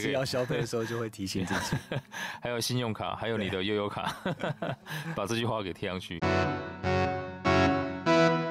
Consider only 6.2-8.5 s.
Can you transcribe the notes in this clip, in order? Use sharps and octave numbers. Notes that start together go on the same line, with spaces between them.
F#2 D3 F#3 B3 E4
F#2 C#3 F#3
F#2 C#3 F#3 C#4 E4
E3 B3 E4 B4